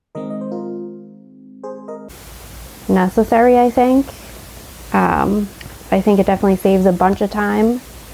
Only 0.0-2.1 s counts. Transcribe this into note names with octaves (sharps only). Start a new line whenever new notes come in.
D#3 G#3 C4 A#4 D#5
D#5
C5
F4 A#4
G#4 C5
A#4 D#5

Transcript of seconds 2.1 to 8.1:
necessary, I think. Um, I think it definitely saves a bunch of time.